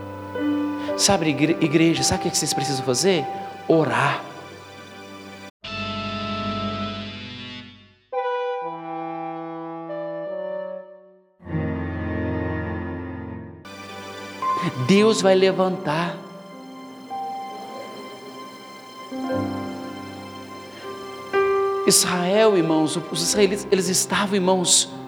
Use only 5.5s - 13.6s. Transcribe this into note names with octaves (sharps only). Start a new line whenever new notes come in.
G1 B2 G#3 E5 A5
B4 G5
E3
D5
F#3
F2 A2 D#3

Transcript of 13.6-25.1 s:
Deus vai levantar. Israel, irmãos, os israelitas, eles estavam, irmãos,